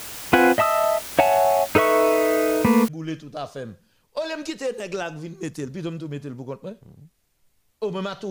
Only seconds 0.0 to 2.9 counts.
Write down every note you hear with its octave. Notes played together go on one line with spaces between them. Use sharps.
C4 F4 B4 F#5 G#5
D#5 E5 A5 D#6 E6
C#5 E5 F#5 G#5 A5
D#4 A4 B4 E5 C#6
A3 A#3 B4